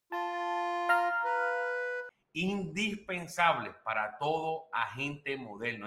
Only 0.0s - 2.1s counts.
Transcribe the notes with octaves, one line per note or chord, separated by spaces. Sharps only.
F4 A5
F5 A#5 F6
B4